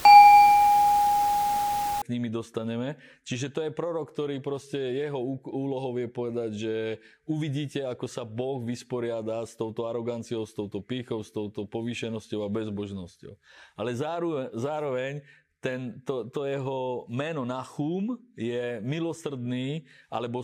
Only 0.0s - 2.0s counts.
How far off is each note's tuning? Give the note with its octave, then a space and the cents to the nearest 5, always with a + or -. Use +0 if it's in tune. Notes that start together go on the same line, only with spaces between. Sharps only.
G#5 -20